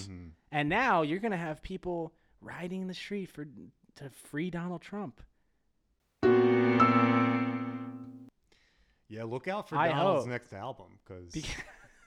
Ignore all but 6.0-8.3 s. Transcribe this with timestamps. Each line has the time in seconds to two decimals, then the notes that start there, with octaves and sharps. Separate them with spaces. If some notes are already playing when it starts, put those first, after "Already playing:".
6.23 A#2 B3 C4 F#4
6.80 E6